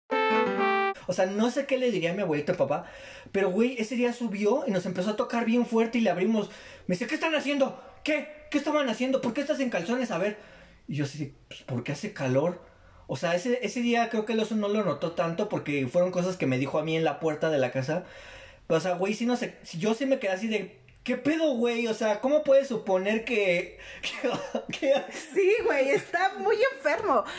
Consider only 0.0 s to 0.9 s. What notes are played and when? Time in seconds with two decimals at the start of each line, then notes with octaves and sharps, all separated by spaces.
0.11 C4 A4
0.30 A3
0.35 B3
0.46 G3
0.58 A3 G4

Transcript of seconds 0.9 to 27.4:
O sea, no sé qué le diría a mi abuelita papá. Pero, güey, ese día subió y nos empezó a tocar bien fuerte y le abrimos. Me dice, ¿qué están haciendo? ¿Qué? ¿Qué estaban haciendo? ¿Por qué estás en calzones? A ver. Y yo así, pues, ¿por qué hace calor? O sea, ese, ese día creo que el oso no lo notó tanto porque fueron cosas que me dijo a mí en la puerta de la casa. o sea, güey, si no sé, si yo sí me quedé así de, ¿Qué pedo, güey? O sea, ¿cómo puedes suponer que... Sí, güey, está muy enfermo.